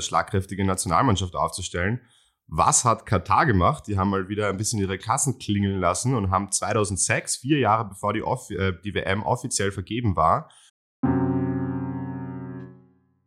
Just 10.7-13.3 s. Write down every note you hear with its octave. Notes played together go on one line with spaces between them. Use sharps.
F#2 C3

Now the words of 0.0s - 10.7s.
schlagkräftige Nationalmannschaft aufzustellen. Was hat Katar gemacht? Die haben mal wieder ein bisschen ihre Kassen klingeln lassen und haben 2006, vier Jahre bevor die, Off äh, die WM offiziell vergeben war,